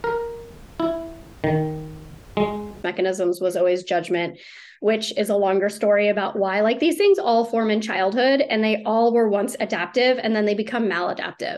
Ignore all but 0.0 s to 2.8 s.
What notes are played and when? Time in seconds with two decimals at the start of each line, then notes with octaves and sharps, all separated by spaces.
0.04 A#4
0.80 E4
1.44 D#3
2.37 G#3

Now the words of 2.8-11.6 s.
mechanisms was always judgment which is a longer story about why like these things all form in childhood and they all were once adaptive and then they become maladaptive.